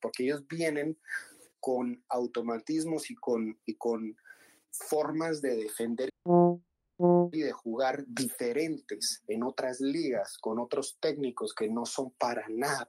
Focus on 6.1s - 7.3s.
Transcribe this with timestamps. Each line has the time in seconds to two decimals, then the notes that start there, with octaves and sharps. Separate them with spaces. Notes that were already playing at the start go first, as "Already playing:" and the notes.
6.28 F3
7.00 F3